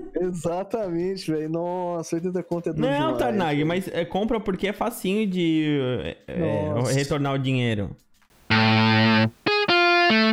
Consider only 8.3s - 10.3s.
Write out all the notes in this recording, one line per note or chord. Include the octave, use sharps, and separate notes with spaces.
A2
G#4
F4
A3